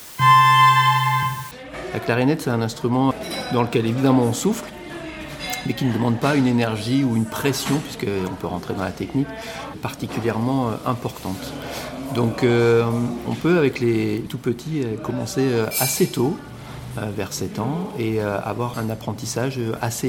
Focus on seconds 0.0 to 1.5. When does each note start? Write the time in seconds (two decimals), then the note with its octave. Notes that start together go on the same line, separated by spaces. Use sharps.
0.19 C3 A5 C6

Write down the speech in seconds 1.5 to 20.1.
La clarinette, c'est un instrument dans lequel évidemment on souffle, mais qui ne demande pas une énergie ou une pression, puisqu'on peut rentrer dans la technique, particulièrement euh, importante. Donc euh, on peut avec les tout petits euh, commencer assez tôt, vers 7 ans, et avoir un apprentissage assez